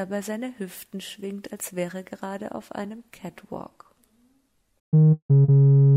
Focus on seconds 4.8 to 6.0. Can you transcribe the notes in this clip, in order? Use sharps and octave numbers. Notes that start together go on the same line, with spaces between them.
D#3
C#3
C#3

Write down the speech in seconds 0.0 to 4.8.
dabei seine Hüften schwingt, als wäre gerade auf einem Catwalk.